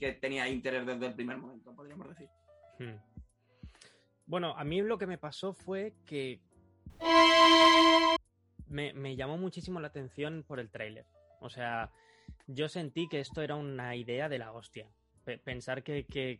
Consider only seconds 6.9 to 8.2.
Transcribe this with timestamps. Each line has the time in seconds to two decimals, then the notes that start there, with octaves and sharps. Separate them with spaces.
7.06 E4 C6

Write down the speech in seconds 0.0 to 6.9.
que tenía interés desde el primer momento, podríamos decir. Hmm. Bueno, a mí lo que me pasó fue que